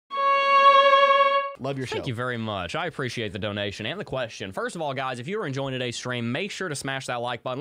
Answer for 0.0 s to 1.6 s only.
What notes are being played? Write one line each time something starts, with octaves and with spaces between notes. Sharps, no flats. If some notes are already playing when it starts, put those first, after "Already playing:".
C#5 C#6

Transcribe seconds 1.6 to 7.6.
Love your show. Thank you very much. I appreciate the donation and the question. First of all, guys, if you are enjoying today's stream, make sure to smash that like button.